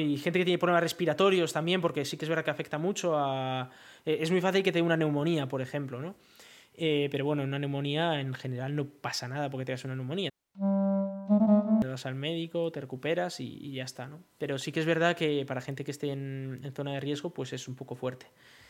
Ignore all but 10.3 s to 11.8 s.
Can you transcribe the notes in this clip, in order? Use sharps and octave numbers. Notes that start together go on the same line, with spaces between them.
G3
G#3
A3
G#3
A3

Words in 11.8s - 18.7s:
Te vas al médico, te recuperas y, ya está, ¿no? Pero sí que es verdad que para gente que esté en, zona de riesgo, pues es un poco fuerte.